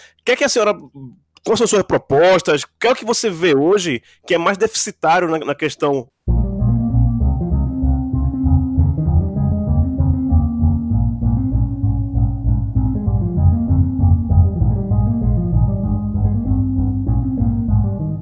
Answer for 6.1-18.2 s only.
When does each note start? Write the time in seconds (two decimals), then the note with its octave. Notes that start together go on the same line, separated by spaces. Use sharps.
6.28 A#1 A#2 F3
6.37 G#3
6.44 G3
6.59 A#1 A#2 G#3
6.69 A#3
6.79 A#3
6.90 A#1 A#2 C4
7.05 A#3
7.20 C#2 C3 G#3
7.41 F3
7.51 C#2 C3 G#3
7.67 C4
7.82 C#2 C3
8.13 C#2 C3 C4
8.23 C#4
8.34 C4
8.44 F1 D#2 C#3
8.75 F1 D#2 C#3
8.98 D#3
9.05 F1 D#2 C#3 F3
9.21 G3
9.36 F1 D#2 C#3 G#3
9.52 G#3
9.67 F1 D#2 C#3 A#3
9.83 C4
9.98 F1 D#2 C#3 C4
10.13 C4
10.28 F1 D#2 C#3 A#3
10.59 F1 D#2 C#3
10.90 A#1 G#2
11.21 A#1 G#2 A#3
11.37 C4
11.51 A#1 G#2 C#4
11.83 A#1 G#2
12.13 A#1 G#2
12.44 A#1 G#2
12.75 A#1 G#2 C4
12.85 C4
12.95 G#3
13.06 A#1 G#2 G3
13.21 F3
13.37 G1 F2 C#3 G#3
13.52 A#3
13.68 G1 F2 C#3 C4
13.83 C4
13.99 G1 F2 C#3 A#3
14.29 G1 F2 C#3 G#3
14.44 G3
14.56 F3
14.60 A#1 G#2 D#3
14.71 G#3
14.76 G3
14.90 A#1 G#2 G#3
15.06 A#3
15.22 A#1 G#2 G#3
15.37 F3
15.52 A#1 G#2 D#3
15.68 G3
15.83 G#1 G2 G#3
16.14 G#1 G2
16.25 G#3
16.34 A#3
16.45 G#1 G2 C4
16.76 G#1 G2
17.07 A#1 G#2 C#4
17.22 C4
17.37 A#1 G#2 A#3
17.68 A#1 G#2 G#3
17.84 G3
18.00 D#3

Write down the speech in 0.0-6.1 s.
que é que a senhora Quais são as suas propostas? O que é o que você vê hoje que é mais deficitário na, na, questão